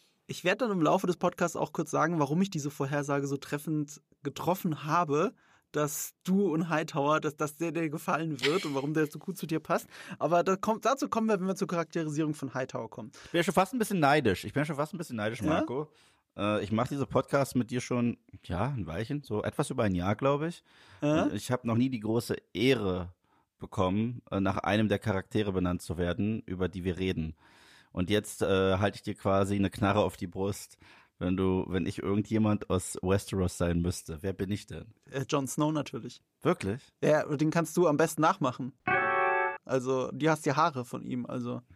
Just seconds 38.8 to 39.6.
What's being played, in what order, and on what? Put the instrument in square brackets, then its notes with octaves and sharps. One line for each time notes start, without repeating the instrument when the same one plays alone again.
[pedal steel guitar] F#4
G4
C#5
A4